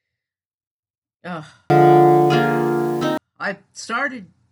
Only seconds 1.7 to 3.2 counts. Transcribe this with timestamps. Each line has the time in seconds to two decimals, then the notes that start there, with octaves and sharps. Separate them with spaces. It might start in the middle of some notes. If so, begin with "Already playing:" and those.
Already playing: D3 F3 G#3
2.30 A#3 F4 G#4
3.01 C4 D#4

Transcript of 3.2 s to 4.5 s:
I started